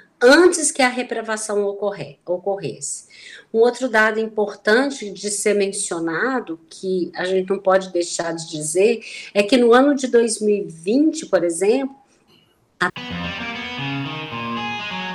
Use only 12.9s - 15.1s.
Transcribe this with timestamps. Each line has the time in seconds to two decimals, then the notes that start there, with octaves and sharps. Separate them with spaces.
12.98 B3
13.11 F2
13.24 G3
13.40 A#3
13.55 B3
13.79 C#3
14.06 D#3
14.32 A#2
14.57 G#4
14.79 G#3
14.91 F#3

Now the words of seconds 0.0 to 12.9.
antes que a reprovação ocorrer, ocorresse. Um outro dado importante de ser mencionado, que a gente não pode deixar de dizer, é que no ano de 2020, por exemplo, a